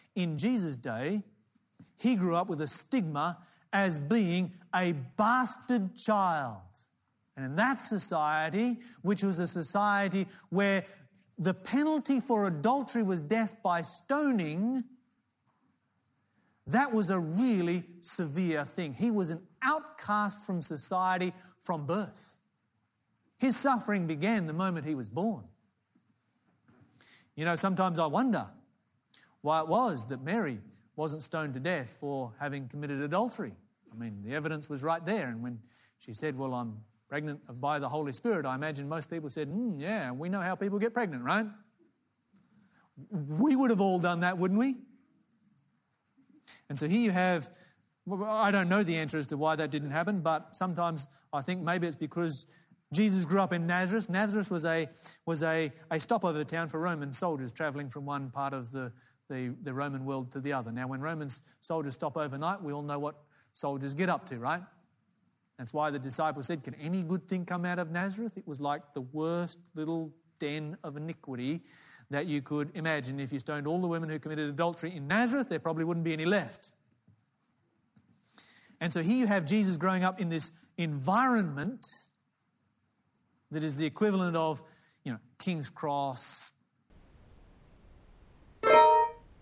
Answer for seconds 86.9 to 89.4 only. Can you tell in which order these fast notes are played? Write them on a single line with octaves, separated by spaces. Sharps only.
A4 C5 D#5 A#4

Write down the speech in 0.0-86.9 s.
in Jesus' day, he grew up with a stigma as being a bastard child. And in that society, which was a society where the penalty for adultery was death by stoning, that was a really severe thing. He was an outcast from society from birth. His suffering began the moment he was born. You know, sometimes I wonder why it was that Mary wasn't stoned to death for having committed adultery. I mean, the evidence was right there. And when she said, Well, I'm pregnant by the Holy Spirit, I imagine most people said, mm, Yeah, we know how people get pregnant, right? We would have all done that, wouldn't we? And so here you have, well, I don't know the answer as to why that didn't happen, but sometimes I think maybe it's because Jesus grew up in Nazareth. Nazareth was a, was a, a stopover town for Roman soldiers traveling from one part of the, the, the Roman world to the other. Now, when Roman soldiers stop overnight, we all know what soldiers get up to, right? That's why the disciples said, Can any good thing come out of Nazareth? It was like the worst little den of iniquity that you could imagine. If you stoned all the women who committed adultery in Nazareth, there probably wouldn't be any left. And so here you have Jesus growing up in this environment that is the equivalent of, you know, King's Cross,